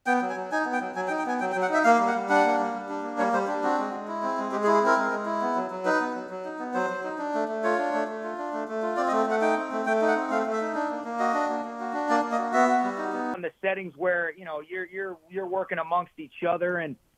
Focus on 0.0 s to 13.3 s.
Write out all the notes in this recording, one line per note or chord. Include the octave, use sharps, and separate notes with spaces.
B3 G5
F#3
G#5
F#3
D#4 G#5
B3
G5
F#3
F#3 G#5
G5
D#4
G5
B3 G#5
F#3 G5
G5
F#3
F#5
D#4 E5
A#3 F5
G3
F#5
G3
D4 F#5
A#3
G3
G3
D4
A#3
G3 C#5
G3 C5
D4 G4
C4 F#4
G#3
G#3
E4
C4
G#3
G#3 G4
G#4
E4
G#4
C4 A#4
G#3
G#3
E4
B3
F#3
F#3
D#4 B4
B3
F#3
F#3
D#4
B3
F#3 C5
F#3
D#4
D4
A3
A3
F4 C#5
D4
A3
A3
F4
D4
A3
A3
F4
C4 D5
D#5
A3
A3 F#5
D#4 G5
C4
A3
A3 G5
D#4
F#5
C4
A3 F5
A3
E5
D#4
D4
A#3
A#3
F#4 D#5
D4
A#3
A#3
F#4
D4
A#3 D5
A#3
D#5
F#4
B3 E5
F#4
G3
D#4
B3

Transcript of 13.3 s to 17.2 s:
in the settings where you know you're you're you're working amongst each other, and